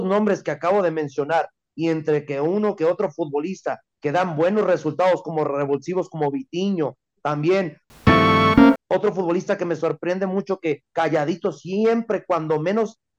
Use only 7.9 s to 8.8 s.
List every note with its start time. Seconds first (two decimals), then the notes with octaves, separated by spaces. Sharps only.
8.07 C2 G2 D#3 F3 A3 C4 C#6 A6
8.57 A3 A#3 C4 C#4 A4